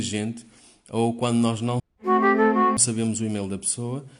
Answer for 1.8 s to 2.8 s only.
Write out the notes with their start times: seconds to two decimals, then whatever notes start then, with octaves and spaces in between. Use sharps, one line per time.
2.04 A3 C4 F#4
2.20 G4
2.36 A4
2.54 F#4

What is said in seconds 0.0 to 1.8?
gente ou quando nós não